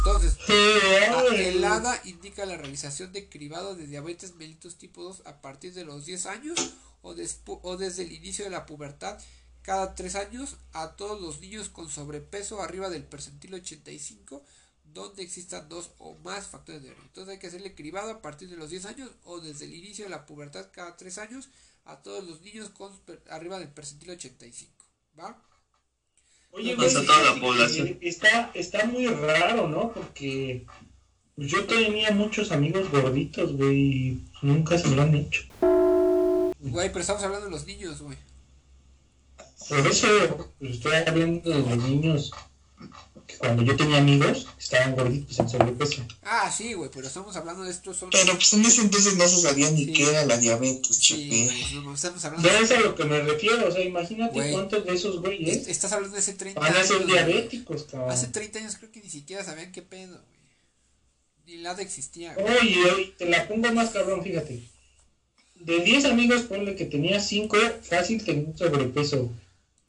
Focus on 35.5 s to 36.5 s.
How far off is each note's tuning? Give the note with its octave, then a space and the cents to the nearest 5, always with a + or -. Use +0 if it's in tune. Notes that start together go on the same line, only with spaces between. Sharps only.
D#4 -5 F#4 -30 E5 +0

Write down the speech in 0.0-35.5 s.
Entonces, el ADA indica la realización de cribado de diabetes mellitus tipo 2 a partir de los 10 años o, o desde el inicio de la pubertad cada 3 años a todos los niños con sobrepeso arriba del percentil 85 donde existan dos o más factores de riesgo. Entonces hay que hacerle cribado a partir de los 10 años o desde el inicio de la pubertad cada 3 años a todos los niños con arriba del percentil 85. ¿Va? Oye, la población. Está, está muy raro, ¿no? Porque yo tenía muchos amigos gorditos, güey, y nunca se me lo han hecho.